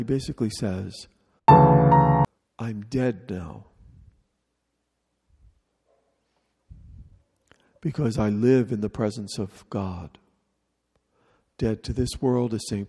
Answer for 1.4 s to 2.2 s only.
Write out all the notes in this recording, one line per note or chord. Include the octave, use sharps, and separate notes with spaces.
D2 C#3 E3 A5
A#5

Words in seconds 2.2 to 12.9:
I'm dead now. Because I live in the presence of God. Dead to this world, as St.